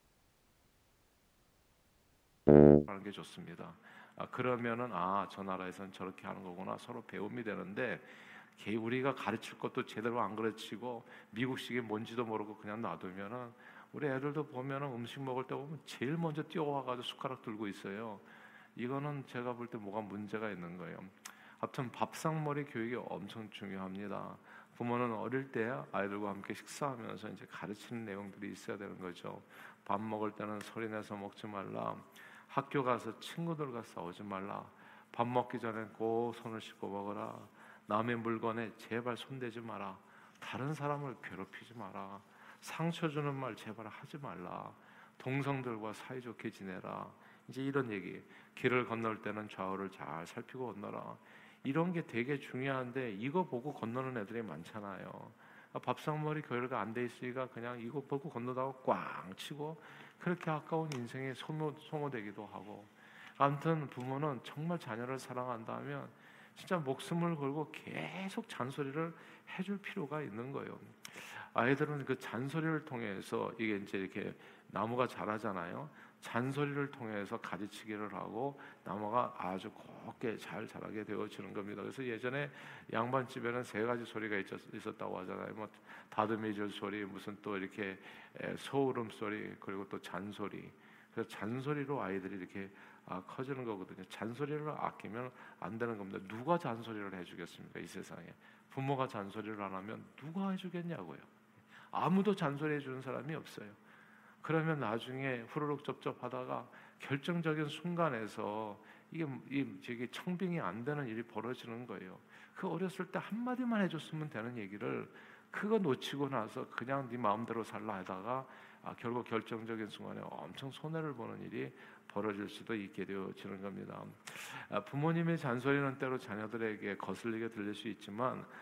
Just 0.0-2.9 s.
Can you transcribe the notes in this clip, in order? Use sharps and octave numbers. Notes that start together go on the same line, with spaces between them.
D2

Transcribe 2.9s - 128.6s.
하는 게 좋습니다. 아, 그러면은 아, 저 나라에서는 저렇게 하는 거구나 서로 배움이 되는데 우리가 가르칠 것도 제대로 안 가르치고 미국식이 뭔지도 모르고 그냥 놔두면은 우리 애들도 보면은 음식 먹을 때 보면 제일 먼저 뛰어와가지고 숟가락 들고 있어요. 이거는 제가 볼때 뭐가 문제가 있는 거예요. 하여튼 밥상머리 교육이 엄청 중요합니다. 부모는 어릴 때 아이들과 함께 식사하면서 이제 가르치는 내용들이 있어야 되는 거죠. 밥 먹을 때는 소리 내서 먹지 말라. 학교 가서 친구들과 싸우지 말라. 밥 먹기 전에 꼭 손을 씻고 먹어라. 남의 물건에 제발 손대지 마라. 다른 사람을 괴롭히지 마라. 상처 주는 말 제발 하지 말라. 동성들과 사이좋게 지내라. 이제 이런 얘기. 길을 건널 때는 좌우를 잘 살피고 건너라. 이런 게 되게 중요한데 이거 보고 건너는 애들이 많잖아요. 밥상머리 교회가 안돼 있으니까 그냥 이거 보고 건너다가 꽝 치고 그렇게 아까운 인생에 소모, 소모되기도 하고 아무튼 부모는 정말 자녀를 사랑한다면 진짜 목숨을 걸고 계속 잔소리를 해줄 필요가 있는 거예요. 아이들은 그 잔소리를 통해서 이게 이제 이렇게 나무가 자라잖아요. 잔소리를 통해서 가지치기를 하고 나무가 아주 곱게 잘 자라게 되어지는 겁니다. 그래서 예전에 양반 집에는 세 가지 소리가 있었 다고 하잖아요. 뭐 다듬이질 소리, 무슨 또 이렇게 소울음 소리, 그리고 또 잔소리. 그래서 잔소리로 아이들이 이렇게 아, 커지는 거거든요. 잔소리를 아끼면 안 되는 겁니다. 누가 잔소리를 해주겠습니까? 이 세상에 부모가 잔소리를 안 하면 누가 해주겠냐고요. 아무도 잔소리 해주는 사람이 없어요. 그러면 나중에 후루룩 접접하다가 결정적인 순간에서 이게 이게 청빙이 안 되는 일이 벌어지는 거예요. 그 어렸을 때 한마디만 해줬으면 되는 얘기를 그거 놓치고 나서 그냥 네 마음대로 살라 하다가 아, 결국 결정적인 순간에 엄청 손해를 보는 일이 벌어질 수도 있게 되어지는 겁니다. 아, 부모님의 잔소리는 때로 자녀들에게 거슬리게 들릴 수 있지만